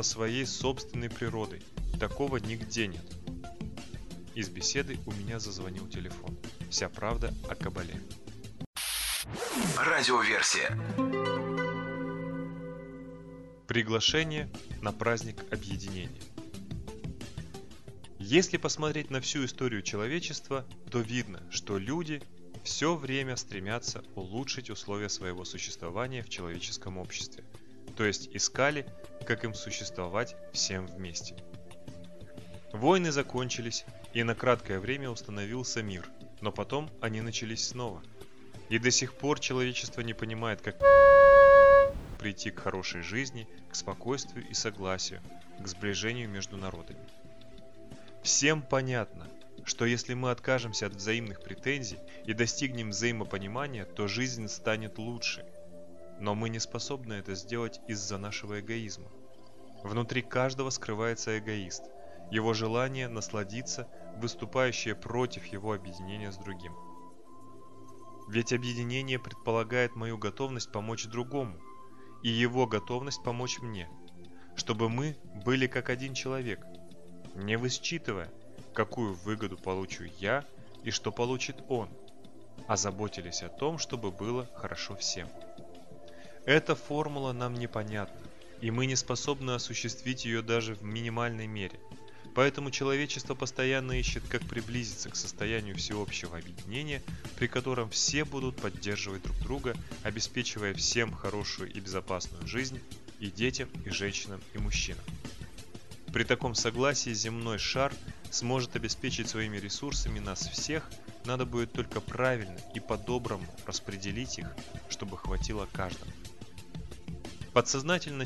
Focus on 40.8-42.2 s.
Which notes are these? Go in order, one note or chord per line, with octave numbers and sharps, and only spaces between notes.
C#5